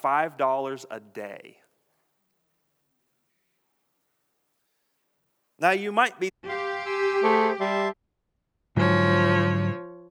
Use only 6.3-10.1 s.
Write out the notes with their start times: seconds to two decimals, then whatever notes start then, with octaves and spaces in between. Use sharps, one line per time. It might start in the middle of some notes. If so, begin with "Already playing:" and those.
6.49 G4 F5 C6
6.86 G#5 C6 E6
7.23 A3 G#4 C5
7.60 G3 E5 A5 C6
8.77 G#2 D3 F3 F#3 C#5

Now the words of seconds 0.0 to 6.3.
$5 a day. Now, you might be